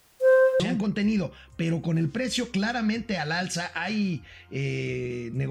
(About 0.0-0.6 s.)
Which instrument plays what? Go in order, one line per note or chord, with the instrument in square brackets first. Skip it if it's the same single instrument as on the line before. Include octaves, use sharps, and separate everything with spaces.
[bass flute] C5